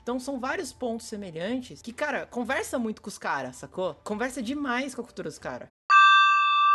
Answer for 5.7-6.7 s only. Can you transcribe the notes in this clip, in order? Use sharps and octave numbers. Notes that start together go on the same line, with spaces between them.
D6 G6 E7